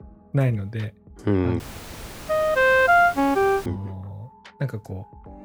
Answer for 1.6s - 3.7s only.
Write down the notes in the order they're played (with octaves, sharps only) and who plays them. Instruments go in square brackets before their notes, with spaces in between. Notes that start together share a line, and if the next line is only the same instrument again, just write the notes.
[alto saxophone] D#5
C5
F5
C#4
G4